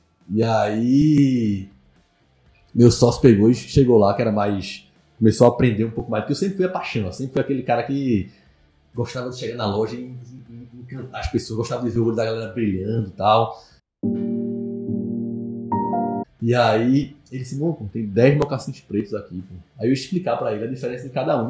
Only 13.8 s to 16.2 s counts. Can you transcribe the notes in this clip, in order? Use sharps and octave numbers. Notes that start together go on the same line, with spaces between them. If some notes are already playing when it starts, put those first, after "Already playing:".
A#2 G3
A#2 G3
A#2 G3 A#5
F5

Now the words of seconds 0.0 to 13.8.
E aí. Meu sócio pegou e chegou lá, que era mais. Começou a aprender um pouco mais. Porque eu sempre fui a paixão, sempre fui aquele cara que gostava de chegar na loja e encantar as pessoas, gostava de ver o olho da galera brilhando e tal.